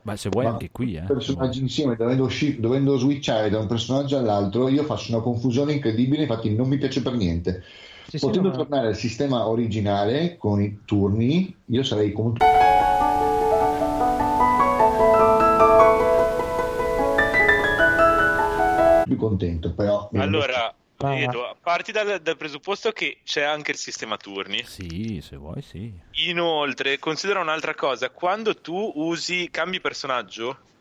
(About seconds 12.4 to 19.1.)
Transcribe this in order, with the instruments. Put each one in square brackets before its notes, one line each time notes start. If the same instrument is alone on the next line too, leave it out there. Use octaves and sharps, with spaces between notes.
[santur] A4 [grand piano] F#5
[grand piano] F#5
[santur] C#5 [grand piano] G#5
[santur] C#5 [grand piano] F#5
[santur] D4
A4
A4
[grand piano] E5
[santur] D4 [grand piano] F#5
[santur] D4 [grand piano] E5
[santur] B3 [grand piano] F#5
[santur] D4 [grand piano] A5
[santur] B3 [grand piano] B5
[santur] C#5 [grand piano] C#6
[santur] A3 [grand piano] A5
[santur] A3 [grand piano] B5
[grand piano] E6
[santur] A3 [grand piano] D6
[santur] E4 [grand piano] E6
[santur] A3 [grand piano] D6
[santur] B4 [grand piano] C#6
[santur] B4
B4
B4
B4
B4
C#4
[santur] D5 [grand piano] A6
[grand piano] B6
[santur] G#4
[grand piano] A6
[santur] D5 [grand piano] G#6
[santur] E4 [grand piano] F#6
[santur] E4 [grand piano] E6
[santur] D5 [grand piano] F#6
[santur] G#4 [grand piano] A5
[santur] E4 [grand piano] F#5
[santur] E4 [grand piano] E5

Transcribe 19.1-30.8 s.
più contento però Allora, Ah. Edo, parti dal, dal presupposto che c'è anche il sistema turni. Sì, se vuoi, sì. Inoltre, considera un'altra cosa: quando tu usi, cambi personaggio,